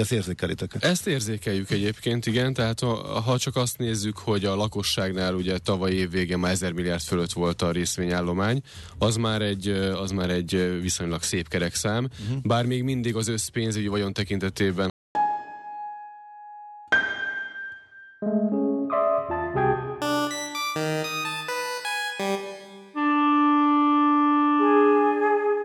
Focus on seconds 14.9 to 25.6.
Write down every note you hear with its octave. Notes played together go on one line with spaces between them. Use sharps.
G#5
G6
G#3 A3
C#4 G#4
D5 E5 C6 D6 D#6
E2 F4 A5 A6
C2 C3 F#4 G#4 G5 G#6
D4
B6
D6
D#3
D#6
A5
B4
G#5
G3
D4
G#4